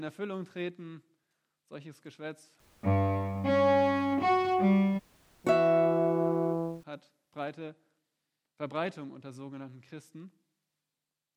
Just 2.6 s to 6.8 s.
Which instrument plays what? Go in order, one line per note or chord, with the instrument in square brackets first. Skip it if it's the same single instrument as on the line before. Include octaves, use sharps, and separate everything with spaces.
[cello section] G2
C#4
F#4
G3
[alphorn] E3 [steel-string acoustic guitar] F#4 E5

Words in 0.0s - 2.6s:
Erfüllung treten. Solches Geschwätz